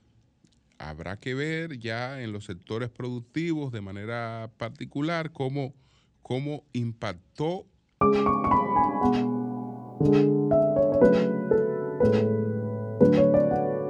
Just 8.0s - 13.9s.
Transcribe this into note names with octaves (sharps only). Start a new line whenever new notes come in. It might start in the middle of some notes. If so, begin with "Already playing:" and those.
C#3 G#3 D6
C#6
C#6
B5
G#5
B2 G#3 F#5
D3
G#3
E5
C#5
C#5
C#3 F#3 A3 B4
A4
A2 G#3 B4
D3 F#3 A3 B4
C#5
D5
F#5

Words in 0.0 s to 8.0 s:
Habrá que ver ya en los sectores productivos de manera particular cómo, cómo impactó